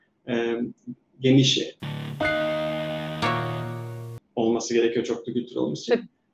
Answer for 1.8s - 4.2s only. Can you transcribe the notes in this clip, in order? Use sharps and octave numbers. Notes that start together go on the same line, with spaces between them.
A2 D3
D#2 D#4 F5 F#6 C7
A#2 A#3 F#4 C#5 E5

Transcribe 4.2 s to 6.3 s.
olması gerekiyor çoklu kültür olması için.